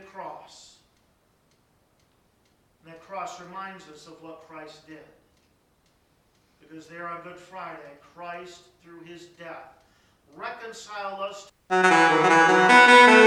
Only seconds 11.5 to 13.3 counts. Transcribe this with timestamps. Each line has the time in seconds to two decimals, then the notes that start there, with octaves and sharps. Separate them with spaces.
11.71 F#3
11.83 F#3
11.91 E3
12.10 D#3
12.23 F#3
12.29 E3
12.48 F#3
12.69 B3
12.88 B3
13.07 A3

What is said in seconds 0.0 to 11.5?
a cross. And that cross reminds us of what Christ did. Because there on Good Friday, Christ, through his death, reconciled us